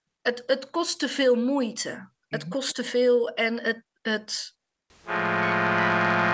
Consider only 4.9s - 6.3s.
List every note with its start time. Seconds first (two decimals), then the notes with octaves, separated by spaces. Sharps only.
5.06 A2 F3 G#3
5.42 C#6
5.77 B5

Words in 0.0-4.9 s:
het, het kost te veel moeite. Het mhm. kost te veel en het, het